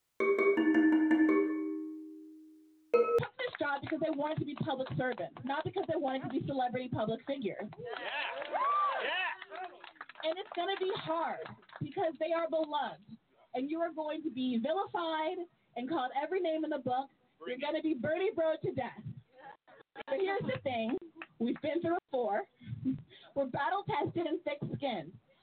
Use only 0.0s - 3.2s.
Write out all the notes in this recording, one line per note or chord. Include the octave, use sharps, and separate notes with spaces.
G4
G4
D#4
D#4
D#4
D#4
G4
A#4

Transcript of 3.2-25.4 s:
took this job because they wanted to be public servants, not because they wanted to be celebrity public figures. And it's going to be hard because they are beloved. And you are going to be vilified and called every name in the book. You're going to be Bernie Bro to death. But here's the thing we've been through it before. We're battle tested and thick skinned.